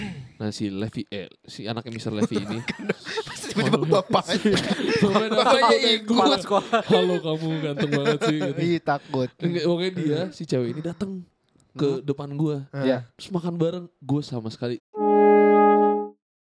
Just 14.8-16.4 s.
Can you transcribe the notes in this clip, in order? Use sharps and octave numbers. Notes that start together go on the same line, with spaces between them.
G#3 D4 G#4